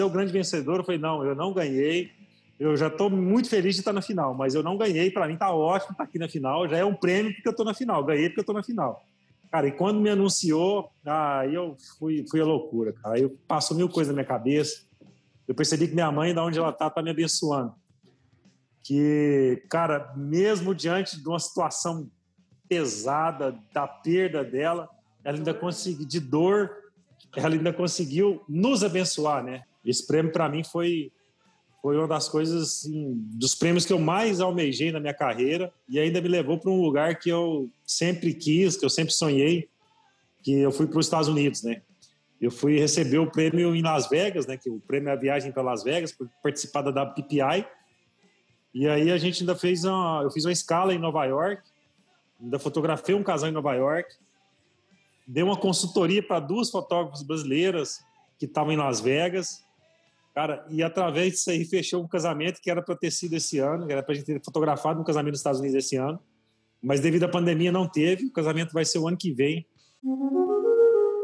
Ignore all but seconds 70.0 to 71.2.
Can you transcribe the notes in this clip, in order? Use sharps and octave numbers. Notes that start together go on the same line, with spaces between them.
C4
C#4
F#4
G#4
A#4
A#4
G#4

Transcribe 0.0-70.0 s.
é o grande vencedor. Eu falei, não, eu não ganhei, eu já estou muito feliz de estar na final, mas eu não ganhei, para mim está ótimo estar aqui na final, já é um prêmio porque eu estou na final, ganhei porque eu estou na final. Cara, e quando me anunciou, aí eu fui, fui a loucura, cara. Aí passou mil coisas na minha cabeça. Eu percebi que minha mãe, da onde ela está, está me abençoando que, cara, mesmo diante de uma situação pesada, da perda dela, ela ainda conseguiu, de dor, ela ainda conseguiu nos abençoar, né? Esse prêmio, para mim, foi, foi uma das coisas, assim, dos prêmios que eu mais almejei na minha carreira e ainda me levou para um lugar que eu sempre quis, que eu sempre sonhei, que eu fui para os Estados Unidos, né? Eu fui receber o prêmio em Las Vegas, né? Que o prêmio é a viagem para Las Vegas, por participar da PPI, e aí a gente ainda fez uma. Eu fiz uma escala em Nova York, ainda fotografei um casal em Nova York, dei uma consultoria para duas fotógrafas brasileiras que estavam em Las Vegas. Cara, e através disso aí fechou um casamento que era para ter sido esse ano, que era para a gente ter fotografado um casamento nos Estados Unidos esse ano, mas devido à pandemia não teve. O casamento vai ser o ano que vem